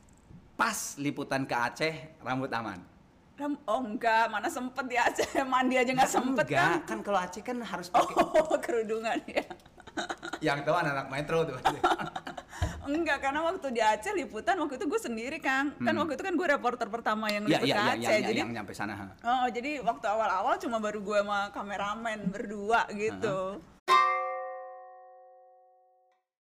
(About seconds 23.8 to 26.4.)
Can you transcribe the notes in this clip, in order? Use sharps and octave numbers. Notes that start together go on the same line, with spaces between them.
F#4 C5 C6 D6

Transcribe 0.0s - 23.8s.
pas liputan ke Aceh rambut aman. Ram, oh enggak, mana sempet di Aceh mandi aja nggak sempet Enggak, kan? kan kalau Aceh kan harus pakai Oh, kerudungan ya. yang tahu anak-anak metro tuh. Enggak, karena waktu di Aceh liputan waktu itu gue sendiri, Kang. Kan waktu itu kan gue reporter pertama yang liput iya ke iya Aceh. yang, jadi yang nyampe sana. ha. Oh, jadi waktu awal-awal cuma baru gue sama kameramen berdua gitu.